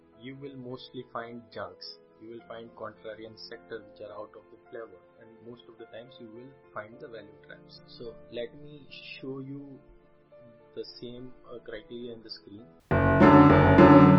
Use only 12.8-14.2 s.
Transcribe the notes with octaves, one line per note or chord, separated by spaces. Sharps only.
F#1
F#2 D3 F#3
F#1
F#2 D3 F#3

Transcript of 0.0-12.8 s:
you will mostly find junks. you will find contrarian sectors which are out of the flavor and most of the times you will find the value traps. So let me show you the same uh, criteria in the screen.